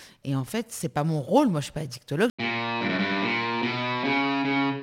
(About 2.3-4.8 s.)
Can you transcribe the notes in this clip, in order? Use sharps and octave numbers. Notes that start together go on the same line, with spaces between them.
A#2
G2
F#2
G2
A#2
B2
C#3
C#3